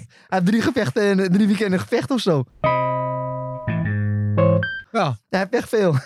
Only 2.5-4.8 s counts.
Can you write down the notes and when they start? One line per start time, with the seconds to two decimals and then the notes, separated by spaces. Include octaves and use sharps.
2.64 C3 D#5 B5
3.67 A2 E3
3.85 G#2
4.37 E3 C5 C#5
4.63 G6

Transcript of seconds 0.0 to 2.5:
Hij heeft drie gevechten en drie weekenden een gevecht of zo.